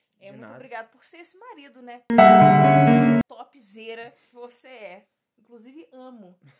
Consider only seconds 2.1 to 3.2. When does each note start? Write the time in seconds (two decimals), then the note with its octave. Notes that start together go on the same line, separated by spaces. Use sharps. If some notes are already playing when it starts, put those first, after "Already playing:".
Already playing: A#3
2.18 G3 E5 F#5
2.41 D3
2.64 C#4
2.87 A#3